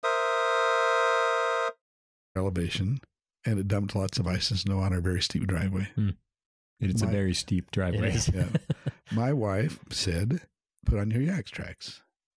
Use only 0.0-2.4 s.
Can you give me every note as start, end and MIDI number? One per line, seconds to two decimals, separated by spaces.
0.04 1.68 70
0.04 1.68 72
0.04 1.68 76
0.04 1.68 87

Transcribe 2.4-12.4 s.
elevation and it dumped lots of ice and snow on our very steep driveway. Hmm. It's My, a very steep driveway. yeah. My wife said, put on your Yaktrax.